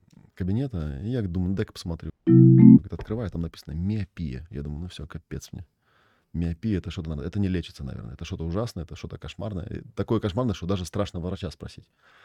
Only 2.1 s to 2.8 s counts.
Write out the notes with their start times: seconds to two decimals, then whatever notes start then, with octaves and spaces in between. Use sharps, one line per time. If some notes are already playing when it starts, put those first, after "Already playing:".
2.27 C3 F#3 B3 E4
2.58 F#3 A3 C4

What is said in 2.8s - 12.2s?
Говорит, открываю, там написано миопия. Я думаю, ну все, капец мне. Миопия это что-то надо. Это не лечится, наверное. Это что-то ужасное, это что-то кошмарное. И такое кошмарное, что даже страшно врача спросить.